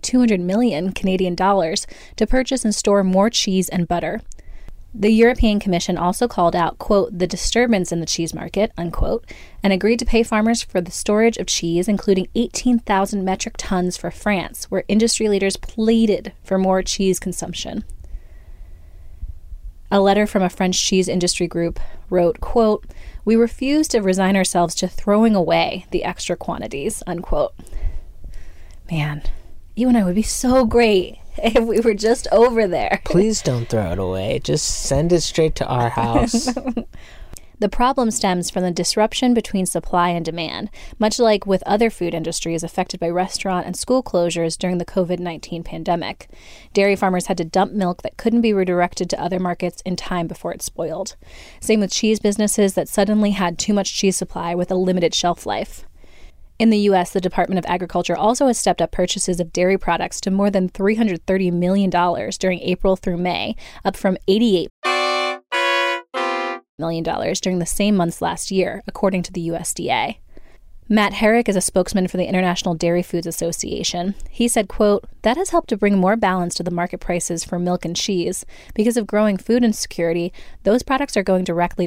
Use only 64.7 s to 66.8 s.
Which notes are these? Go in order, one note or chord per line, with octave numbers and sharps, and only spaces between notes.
C4 F#4 D5
F4 B4 C#5
B3 C4 F4 G4